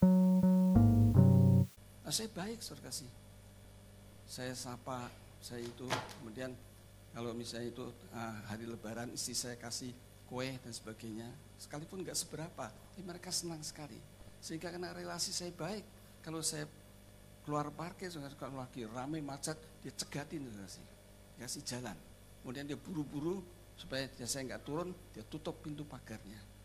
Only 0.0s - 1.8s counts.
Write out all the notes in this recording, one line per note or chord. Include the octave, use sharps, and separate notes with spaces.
F#3
F#3
A1 G#2 A#3
G2 C3 F#3